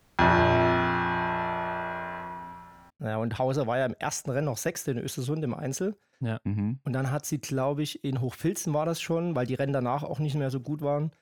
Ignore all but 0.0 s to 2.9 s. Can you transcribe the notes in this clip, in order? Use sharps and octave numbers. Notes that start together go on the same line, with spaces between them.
A#1 F2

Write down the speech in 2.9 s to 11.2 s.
Ja, und Hauser war ja im ersten Rennen noch Sechste in Östersund im Einzel. Ja. Mhm. Und dann hat sie, glaube ich, in Hochfilzen war das schon, weil die Rennen danach auch nicht mehr so gut waren.